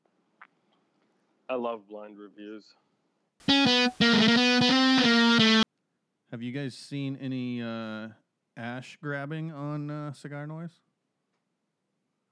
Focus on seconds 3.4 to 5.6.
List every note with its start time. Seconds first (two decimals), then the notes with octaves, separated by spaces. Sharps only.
3.49 C#4
3.66 B3
4.01 A#3
4.13 G#3
4.21 A3
4.28 A#3
4.36 B3
4.61 B3
4.70 C4
4.98 B3
5.05 A#3
5.39 A3